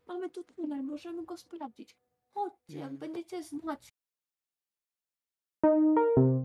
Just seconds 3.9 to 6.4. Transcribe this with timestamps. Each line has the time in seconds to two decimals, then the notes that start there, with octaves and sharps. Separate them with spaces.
5.64 D#4
5.97 A#4
6.17 C3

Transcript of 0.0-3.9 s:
mamy tu tunel, możemy go sprawdzić. Chodźcie, jak będziecie znać